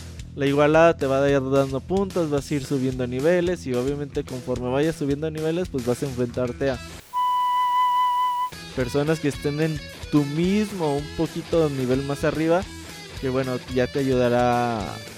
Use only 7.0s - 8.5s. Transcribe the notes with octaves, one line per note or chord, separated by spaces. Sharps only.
B5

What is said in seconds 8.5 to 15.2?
personas que estén en tu mismo, un poquito nivel más arriba, que bueno, ya te ayudará